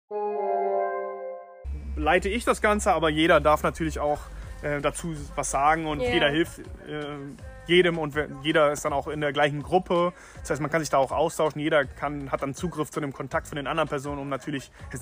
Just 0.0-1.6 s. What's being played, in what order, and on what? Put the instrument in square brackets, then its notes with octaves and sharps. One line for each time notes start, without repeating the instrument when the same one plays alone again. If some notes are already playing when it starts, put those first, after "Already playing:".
[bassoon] G#3 [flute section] G#5
[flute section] F5
[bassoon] G3
[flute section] C5
[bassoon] G3
[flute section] C5